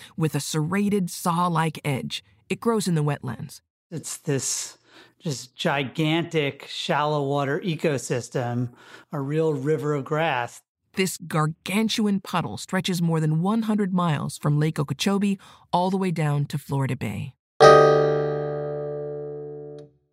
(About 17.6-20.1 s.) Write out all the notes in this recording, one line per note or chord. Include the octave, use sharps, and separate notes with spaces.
D2 G4 D#5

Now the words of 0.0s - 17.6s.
with a serrated saw like edge. It grows in the wetlands. It's this just gigantic shallow water ecosystem, a real river of grass. This gargantuan puddle stretches more than 100 miles from Lake Okeechobee all the way down to Florida Bay.